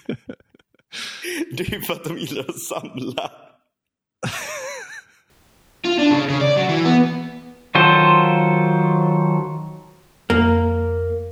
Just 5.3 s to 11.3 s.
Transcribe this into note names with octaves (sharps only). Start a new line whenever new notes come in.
F4
D4
C#3
C#3
D5
F#3
E3
B3
D#3 F#3 F4 A4 C5
F2 A#3